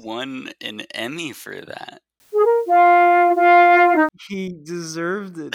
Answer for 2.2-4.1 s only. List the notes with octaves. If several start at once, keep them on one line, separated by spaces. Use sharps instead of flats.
G#4
A#4
F4
F4
D#4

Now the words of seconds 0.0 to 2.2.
won an Emmy for that.